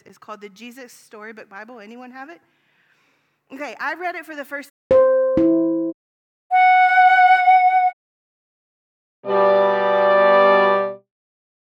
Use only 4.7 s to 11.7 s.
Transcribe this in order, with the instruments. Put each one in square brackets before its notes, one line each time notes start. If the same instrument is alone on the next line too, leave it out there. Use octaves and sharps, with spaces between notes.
[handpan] C5
E4
[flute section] F#5
[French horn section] B2 G3 D5